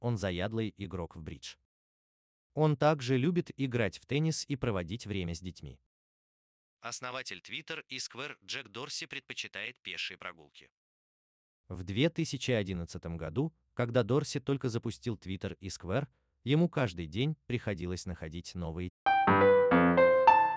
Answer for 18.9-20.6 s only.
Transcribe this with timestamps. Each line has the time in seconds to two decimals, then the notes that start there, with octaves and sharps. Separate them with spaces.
19.06 G5
19.27 G2
19.41 B4
19.71 F2
19.97 C5
20.27 A5